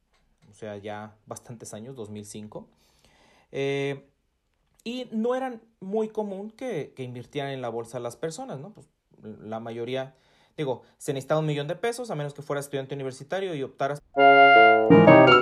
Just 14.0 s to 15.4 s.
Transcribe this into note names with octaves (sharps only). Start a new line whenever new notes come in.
C#3 F5
A2
G#2 E3 F3 A#4
C3 D#4 E4 G4 C#5
B2 E6 F6 C#7